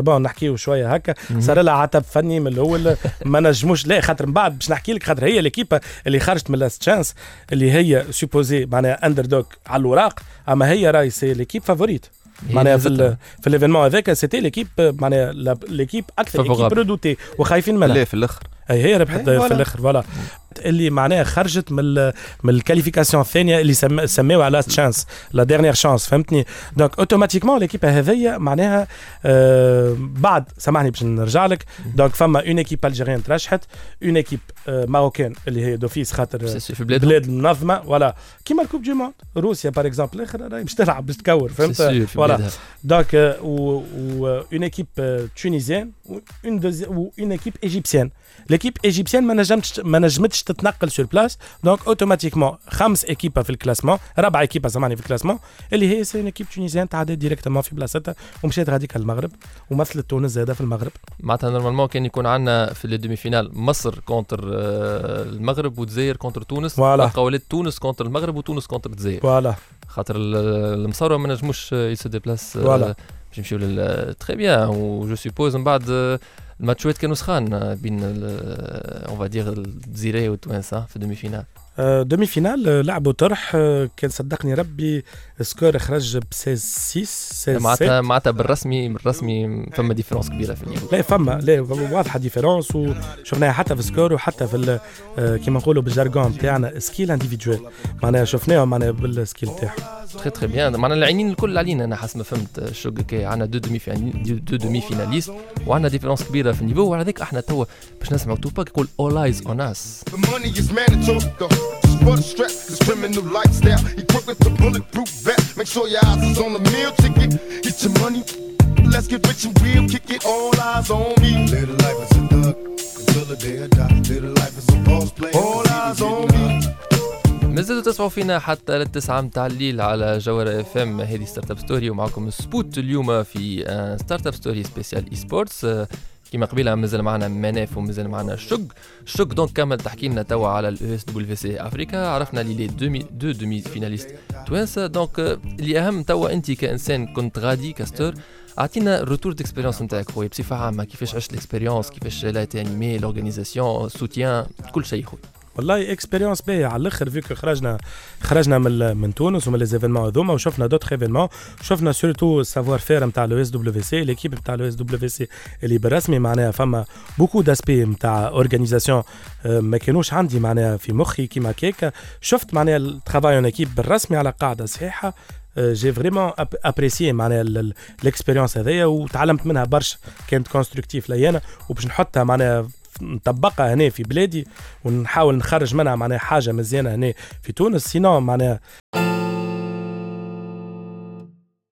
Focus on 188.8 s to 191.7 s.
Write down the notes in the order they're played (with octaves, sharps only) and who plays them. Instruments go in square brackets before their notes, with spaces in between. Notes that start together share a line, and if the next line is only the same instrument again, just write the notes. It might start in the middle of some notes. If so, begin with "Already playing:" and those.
[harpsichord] A2 F3 F5 A5